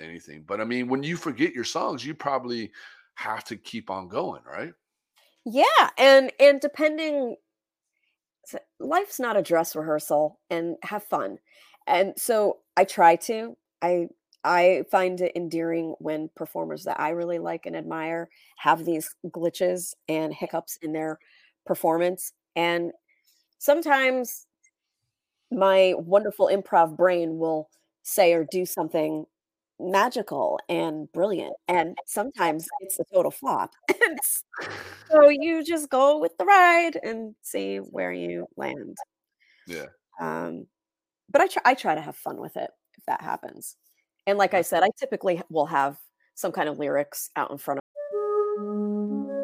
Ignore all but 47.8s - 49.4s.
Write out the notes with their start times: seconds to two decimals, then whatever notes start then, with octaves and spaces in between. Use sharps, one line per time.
47.96 D5
48.12 G#4
48.57 G#3
49.09 C#4
49.27 C#5